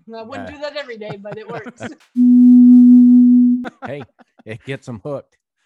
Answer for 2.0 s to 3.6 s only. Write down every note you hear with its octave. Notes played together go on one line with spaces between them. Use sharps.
B3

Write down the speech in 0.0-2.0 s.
I wouldn't Uh, do that every day, but it works.